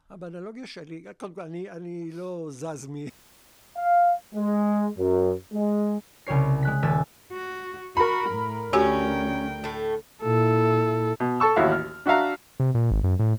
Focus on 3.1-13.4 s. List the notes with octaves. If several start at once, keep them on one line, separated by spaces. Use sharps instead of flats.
F5
G#3
F#2
G#3
C2 C#3 G4 C#5 C7
G#3 F#6 B6
D#1 G#5 E6 A6 B6
F#4
F#4 A#4 B5
A2
D2 C#4 F#4 G4 G5
A2 A3
A#2 E4 A4
B2
A4 A5 C#6 E6
A1 D#2 E4 F#4 E5 F5
F6
D4 F#4 E5 F5 A#5
C3
A#2
G#1
F#2
A2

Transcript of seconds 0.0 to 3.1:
באנלוגיה שלי, קודם כל, אני, אני לא זז